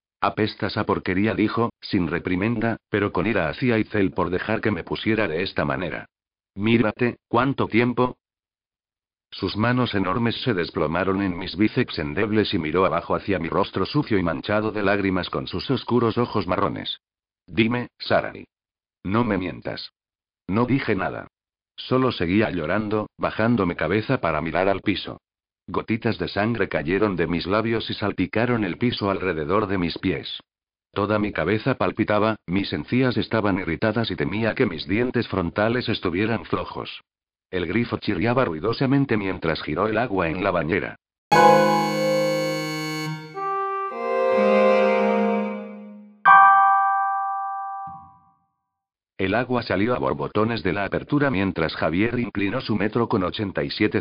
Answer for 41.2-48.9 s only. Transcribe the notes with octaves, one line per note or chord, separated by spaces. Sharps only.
D#3 G#3 F4 B4 C5 G#5 C#7
G4
A#3 G4 C5
G#3
G5 B5 C#6 D6 G6